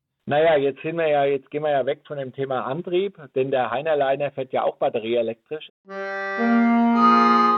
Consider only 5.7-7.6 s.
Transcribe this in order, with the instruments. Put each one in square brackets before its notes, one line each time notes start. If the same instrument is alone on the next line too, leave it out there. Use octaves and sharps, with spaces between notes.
[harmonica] G3
[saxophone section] A#3
[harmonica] F3 G#4 D#6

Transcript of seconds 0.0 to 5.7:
Naja, jetzt sind wir ja, jetzt gehen wir ja weg von dem Thema Antrieb, denn der Heinerleiner fährt ja auch batterieelektrisch.